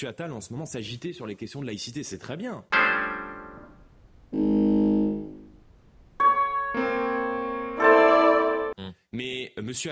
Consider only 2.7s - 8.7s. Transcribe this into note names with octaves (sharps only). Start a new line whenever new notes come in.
F3 G3 A3 C#4 D4 C5
G#1
C#5
A#3 C4
E4 A4 C5 D5 A5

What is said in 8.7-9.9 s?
Mm. Mais euh, M.